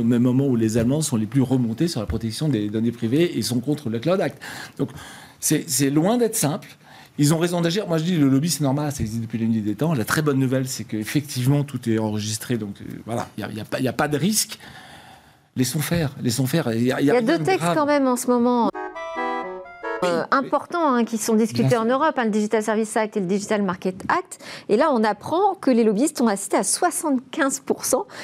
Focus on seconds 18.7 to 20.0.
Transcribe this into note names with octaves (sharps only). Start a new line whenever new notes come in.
D#4 F#4 G#4
E5 B5 D6
B3 E4 G4 E5
F#3
F5
E4 A4 A#4 C#5